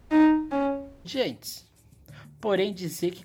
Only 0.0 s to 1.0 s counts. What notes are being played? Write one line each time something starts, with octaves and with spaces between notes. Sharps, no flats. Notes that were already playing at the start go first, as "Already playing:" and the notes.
D#4
C#4